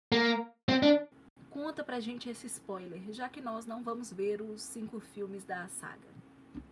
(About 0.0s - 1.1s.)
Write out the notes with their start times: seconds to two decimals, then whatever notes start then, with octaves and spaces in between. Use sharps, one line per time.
0.12 A#3
0.69 C4
0.83 D4